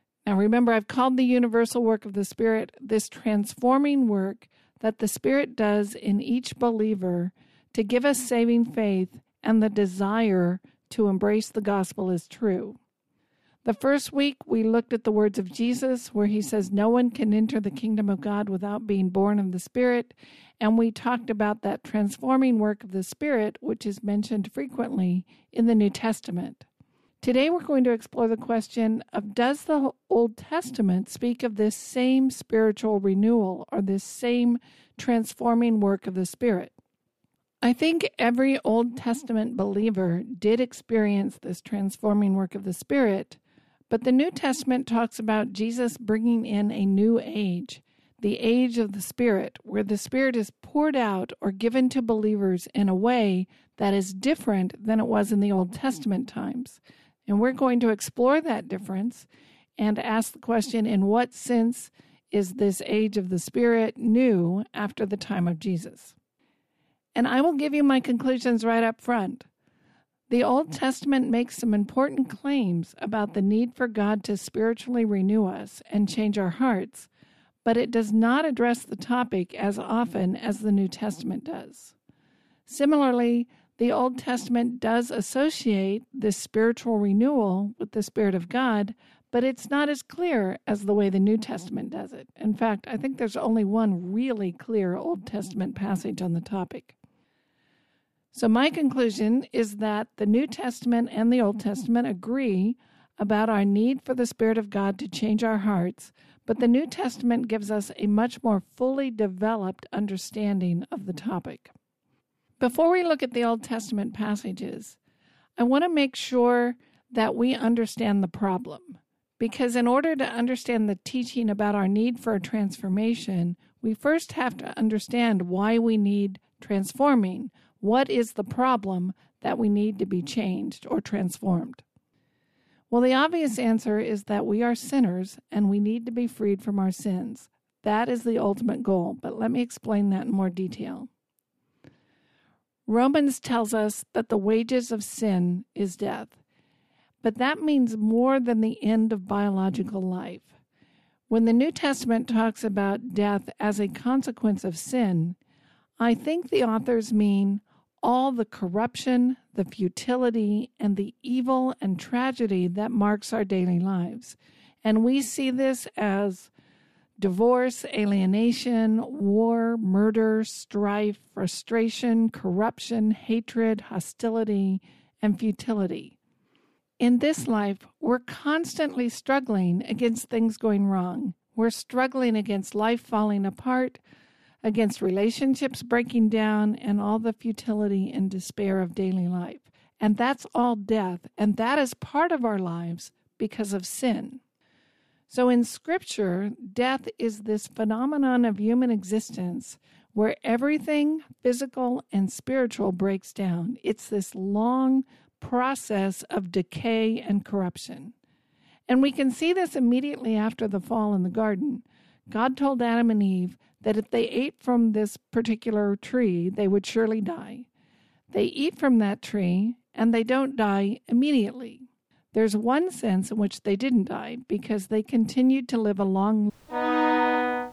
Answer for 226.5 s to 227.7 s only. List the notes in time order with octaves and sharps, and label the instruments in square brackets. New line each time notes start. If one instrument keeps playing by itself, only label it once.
[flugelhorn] B3 [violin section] D#4